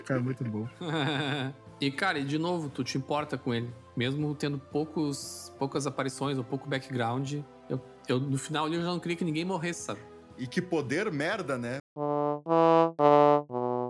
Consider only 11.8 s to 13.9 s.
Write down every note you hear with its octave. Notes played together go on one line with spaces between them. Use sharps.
D3
E3
D3
B2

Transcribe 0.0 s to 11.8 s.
Cara, é muito bom. e, cara, e de novo, tu te importa com ele. Mesmo tendo poucos, poucas aparições ou pouco background, eu, eu no final eu já não queria que ninguém morresse, sabe? E que poder merda, né?